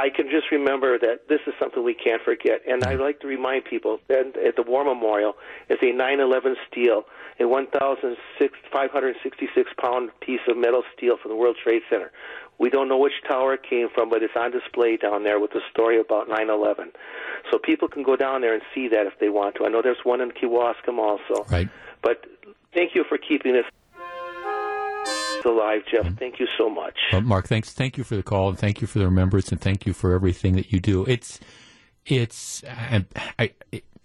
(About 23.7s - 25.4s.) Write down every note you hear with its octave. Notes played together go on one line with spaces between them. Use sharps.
F4 C5
G#4 G5
D#4 C5 D5